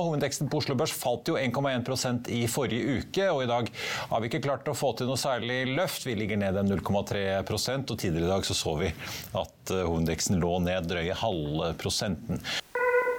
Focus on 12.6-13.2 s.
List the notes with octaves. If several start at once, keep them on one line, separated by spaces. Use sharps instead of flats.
B4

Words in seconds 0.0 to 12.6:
Hovedindeksen på Oslo Børs falt jo 1,1% i forrige uke, og i dag har vi ikke klart å få til noe særlig løft. Vi ligger ned en 0,3 og tidligere i dag så, så vi at eh, hovedindeksen lå ned drøye halve prosenten.